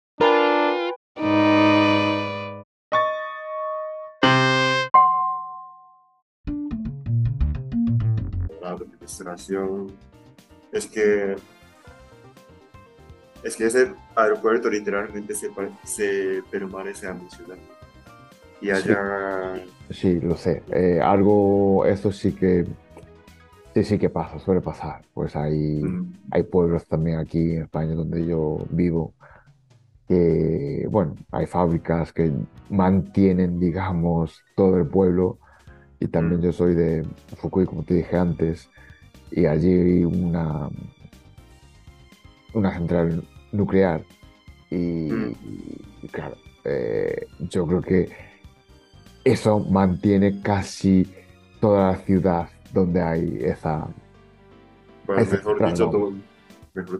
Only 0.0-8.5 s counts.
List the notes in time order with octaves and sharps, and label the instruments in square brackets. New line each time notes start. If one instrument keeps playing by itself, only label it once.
[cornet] D4 [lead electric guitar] F4 [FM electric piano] A#4 [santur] B4 G5 G#5
[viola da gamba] G#2 B4 D5 [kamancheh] D#4
[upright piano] D#5 C#6 A6
[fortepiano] C3 [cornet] C5 [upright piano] F#7
[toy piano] F#5 C6
[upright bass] D4
A3
C#3
A#2
C#3
D2
C3
A#3
A#2
A2
F1
F1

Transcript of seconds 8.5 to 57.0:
la administración. Es que, es que ese aeropuerto literalmente se, se permanece a mi ciudad. Y allá, Sí, lo sé. Eh, algo, eso sí que, sí, sí que pasa, suele pasar. Pues hay, mm, hay pueblos también aquí en España donde yo vivo que, bueno, hay fábricas que mantienen, digamos, todo el pueblo. Y también Mm. yo soy de Fukui, como te dije antes, y allí hay una, una central nuclear. Y, Mm. y claro, eh, yo creo que eso mantiene casi toda la ciudad donde hay esa... bueno, mejor dicho, do- mejor